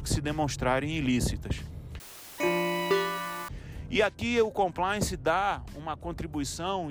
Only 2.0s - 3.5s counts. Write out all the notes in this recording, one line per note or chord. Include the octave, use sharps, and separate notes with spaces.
F3 D4 B5 A#6 C#7 D#7
G4 D6 F#6 A6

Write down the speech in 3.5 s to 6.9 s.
E aqui o compliance dá uma contribuição,